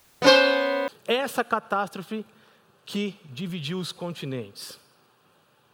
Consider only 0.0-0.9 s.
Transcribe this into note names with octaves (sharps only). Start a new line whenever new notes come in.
B3 C#4 C5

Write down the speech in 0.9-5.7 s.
essa catástrofe que dividiu os continentes.